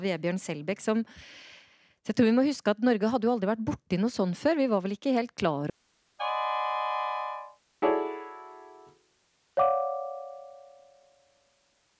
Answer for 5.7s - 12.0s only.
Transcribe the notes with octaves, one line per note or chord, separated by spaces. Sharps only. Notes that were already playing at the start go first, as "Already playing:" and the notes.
D5 D#5 F#5 G#5 B5 C6
E4 F#4 G#4 A4 C#5 D5
C#5 D5 F5 F#5 D6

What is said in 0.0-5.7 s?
Vebjørn Selbekk som så jeg tror vi må huske at Norge hadde jo aldri vært borti noe sånn før. Vi var vel ikke helt klar